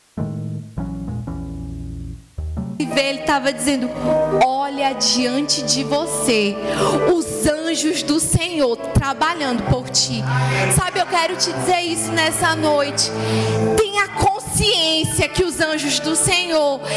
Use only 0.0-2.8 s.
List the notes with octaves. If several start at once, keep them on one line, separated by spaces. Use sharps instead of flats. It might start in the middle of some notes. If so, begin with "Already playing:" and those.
A2 D#3 G#3 A3
A#1 E3 F#3 C#4
G#1 E2 A#2 G#3
A#1 E2 E3 C#4
D#2
C3 F#3 G3 A3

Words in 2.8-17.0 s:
e vê. Ele estava dizendo: Olha diante de você os anjos do Senhor trabalhando por ti. Sabe, eu quero te dizer isso nessa noite. Tenha consciência que os anjos do Senhor